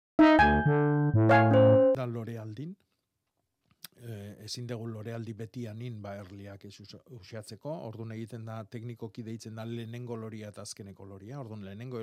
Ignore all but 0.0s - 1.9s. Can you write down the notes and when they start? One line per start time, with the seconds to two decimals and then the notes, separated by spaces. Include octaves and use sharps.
0.19 D#4 E5
0.39 D2 G#5 G6
0.66 D3
1.14 A2
1.29 C#5 F5 G#5
1.51 C#4 C5